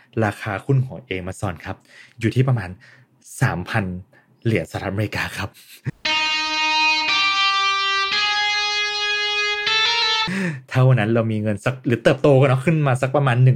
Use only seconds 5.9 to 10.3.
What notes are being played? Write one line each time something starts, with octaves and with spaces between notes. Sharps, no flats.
D#4
G4
G#4
A4
A#4
A4